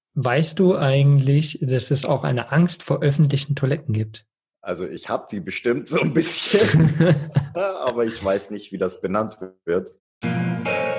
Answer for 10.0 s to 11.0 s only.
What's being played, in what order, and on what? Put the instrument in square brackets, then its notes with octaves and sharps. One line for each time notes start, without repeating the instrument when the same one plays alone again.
[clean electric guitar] G#2 B2 E3 F3 A#3 F4
A4 A#4 C5 C#5 D#5 G#5